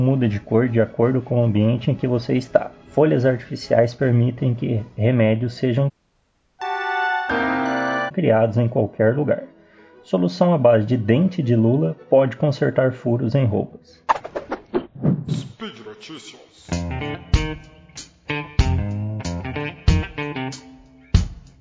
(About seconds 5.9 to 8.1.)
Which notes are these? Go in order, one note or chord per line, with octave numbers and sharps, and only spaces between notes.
F#4 G4 F#5 A5
C3 A#3 C4 D#4 E4 G6
D5 F#6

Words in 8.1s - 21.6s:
criados em qualquer lugar. Solução à base de dente de lula pode consertar furos em roupas. Speed Notícias.